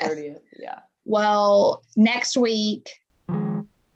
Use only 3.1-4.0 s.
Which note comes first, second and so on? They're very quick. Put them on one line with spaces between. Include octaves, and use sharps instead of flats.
F3 D#3 G#3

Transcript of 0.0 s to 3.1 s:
30th. Yeah. Well, next week,